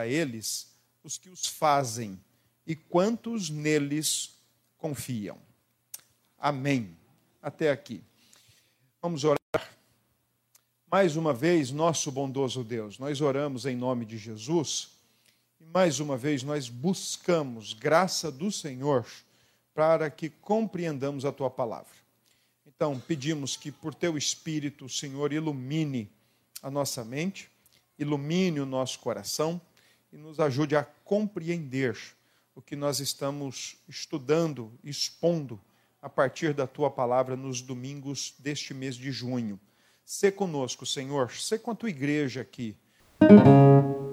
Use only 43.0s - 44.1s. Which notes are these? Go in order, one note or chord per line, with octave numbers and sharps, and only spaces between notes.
D#4
G#3
C3
C#3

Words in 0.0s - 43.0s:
eles os que os fazem, e quantos neles confiam. Amém. Até aqui. Vamos orar. Mais uma vez, nosso bondoso Deus, nós oramos em nome de Jesus e mais uma vez nós buscamos graça do Senhor para que compreendamos a tua palavra. Então, pedimos que por teu Espírito, o Senhor, ilumine a nossa mente, ilumine o nosso coração e nos ajude a compreender o que nós estamos estudando, expondo a partir da tua palavra nos domingos deste mês de junho. Sê conosco, Senhor, sê com a tua igreja aqui,